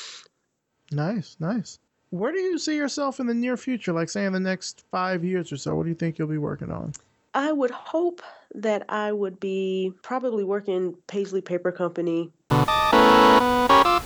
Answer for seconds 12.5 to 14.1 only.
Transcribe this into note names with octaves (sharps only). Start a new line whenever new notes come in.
B2 D3
D#5 A5 D6
A3 B3 C#4 E4 A#4 B4
B3
C#4 G4 A#4 C#5 B5
F4 D6 E6